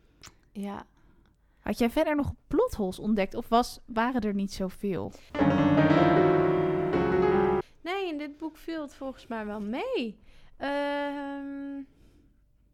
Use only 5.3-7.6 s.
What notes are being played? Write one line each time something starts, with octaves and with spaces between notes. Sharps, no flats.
D4
G1 F#2 D#3 C#4
C#4
D3 D4
D#3 D#4
E4
F3 F4
F#3 F#4
C#2 C#3 F3 F#3 F#4
F#3 F#4
G#4
G3 G4
G#4